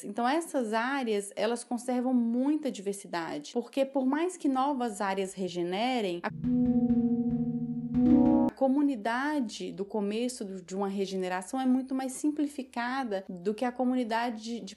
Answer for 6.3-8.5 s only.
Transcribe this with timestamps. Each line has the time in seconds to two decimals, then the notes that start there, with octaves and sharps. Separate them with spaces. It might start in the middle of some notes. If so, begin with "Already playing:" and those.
Already playing: C#3 E3 A#3
6.44 B3
6.66 A#3
6.90 A#3
7.29 D#3 A#3
7.94 B3
8.06 D#4
8.10 C#4
8.26 D#4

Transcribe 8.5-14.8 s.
comunidade do começo de uma regeneração é muito mais simplificada do que a comunidade de,